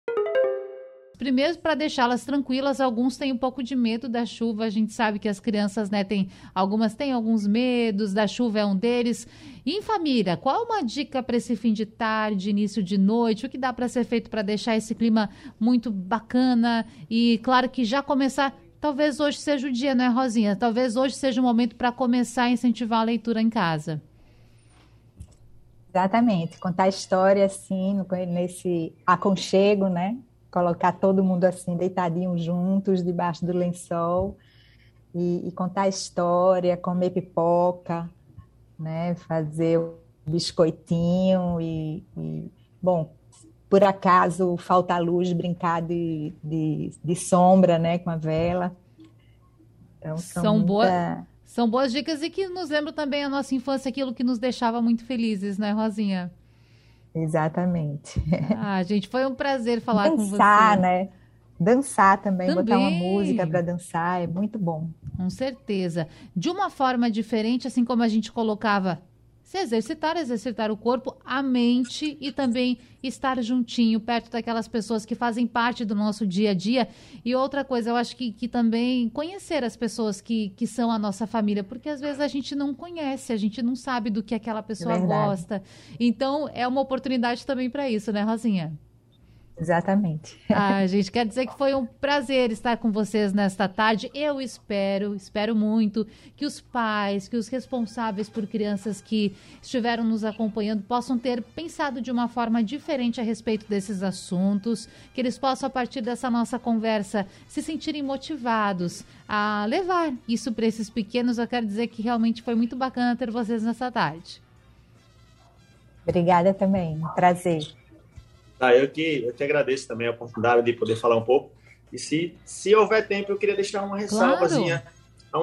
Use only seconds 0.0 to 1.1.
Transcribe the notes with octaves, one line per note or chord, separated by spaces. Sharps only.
A#4
G#4
E5
C5
G4